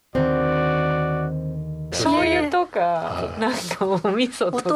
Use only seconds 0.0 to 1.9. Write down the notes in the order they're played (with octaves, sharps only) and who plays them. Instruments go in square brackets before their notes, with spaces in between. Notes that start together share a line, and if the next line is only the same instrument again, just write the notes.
[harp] D#2 D3 D#3 [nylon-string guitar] C4 [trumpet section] F#4 D5